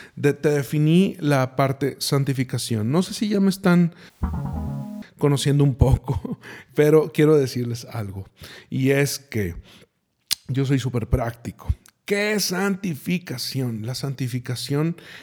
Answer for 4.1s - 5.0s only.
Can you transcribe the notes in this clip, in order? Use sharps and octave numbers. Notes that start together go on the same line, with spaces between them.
D#2 F#3 A#3
C#3 F3 G#3
F#3 A#3
D#2 G#3 B3
C#3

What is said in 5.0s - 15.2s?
conociendo un poco, pero quiero decirles algo. Y es que yo soy súper práctico. ¿Qué es santificación? La santificación